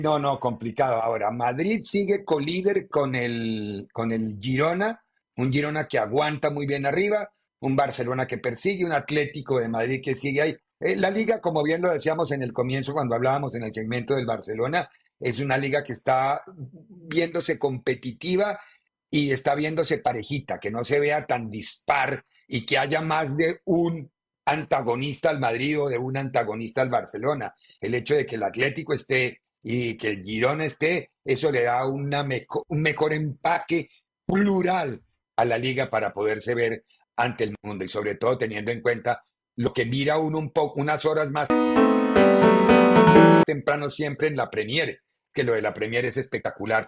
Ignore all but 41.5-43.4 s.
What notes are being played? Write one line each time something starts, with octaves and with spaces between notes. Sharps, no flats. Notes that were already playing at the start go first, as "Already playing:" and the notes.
Already playing: B3 D#4
A3 C4
G3 B3
F#3 A3
G3 B3
F#3 A3
F#3
E3 G3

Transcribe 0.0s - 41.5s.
no, no, complicado. Ahora, Madrid sigue colíder con el, con el Girona, un Girona que aguanta muy bien arriba, un Barcelona que persigue, un Atlético de Madrid que sigue ahí. Eh, la liga, como bien lo decíamos en el comienzo cuando hablábamos en el segmento del Barcelona, es una liga que está viéndose competitiva y está viéndose parejita, que no se vea tan dispar y que haya más de un antagonista al Madrid o de un antagonista al Barcelona. El hecho de que el Atlético esté y que el Girona esté, eso le da una un mejor empaque plural a la liga para poderse ver ante el mundo y sobre todo teniendo en cuenta lo que mira uno un poco unas horas más